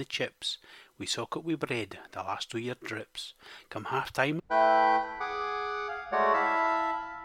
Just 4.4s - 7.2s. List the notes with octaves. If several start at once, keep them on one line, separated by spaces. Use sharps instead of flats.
A3 E4 B4 G5 F#6
G#4 F#5 D6
F5
G#3 A3 F#4 C#5 D5 F#5
E4 E5 F5 A5 B5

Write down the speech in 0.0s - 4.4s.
the chips, we soak it wi' bread, the last o' your drips. Come half time